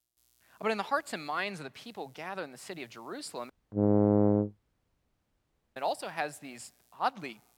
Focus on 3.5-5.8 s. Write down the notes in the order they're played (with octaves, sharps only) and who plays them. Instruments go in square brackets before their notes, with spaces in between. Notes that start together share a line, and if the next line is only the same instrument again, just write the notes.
[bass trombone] G#2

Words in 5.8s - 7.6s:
it also has these oddly